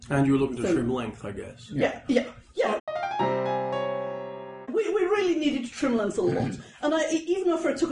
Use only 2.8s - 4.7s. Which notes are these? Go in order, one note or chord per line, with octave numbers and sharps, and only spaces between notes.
D#5
F5
G5
G#5
C3 G3 C4 A#5
G#5
C#5